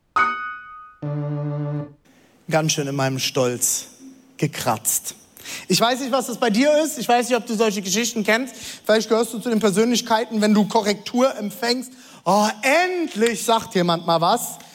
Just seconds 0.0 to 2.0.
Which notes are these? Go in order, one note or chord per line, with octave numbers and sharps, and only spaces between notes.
D#6 F#6 C#7
D3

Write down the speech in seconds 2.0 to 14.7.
ganz schön in meinem Stolz gekratzt. Ich weiß nicht, was das bei dir ist. Ich weiß nicht, ob du solche Geschichten kennst. Vielleicht gehörst du zu den Persönlichkeiten, wenn du Korrektur empfängst. Oh, endlich sagt jemand mal was.